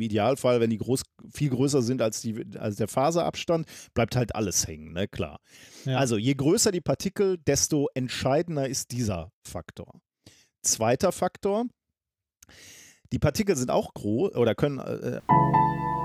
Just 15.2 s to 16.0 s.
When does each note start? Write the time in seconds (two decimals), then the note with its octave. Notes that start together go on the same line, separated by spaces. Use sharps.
15.29 C#2 C#3 E3 A5 B5
15.53 A5 B5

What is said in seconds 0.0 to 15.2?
Idealfall, wenn die groß, viel größer sind als, die, als der Faserabstand, bleibt halt alles hängen, ne? klar. Ja. Also je größer die Partikel, desto entscheidender ist dieser Faktor. Zweiter Faktor, die Partikel sind auch groß oder können, äh,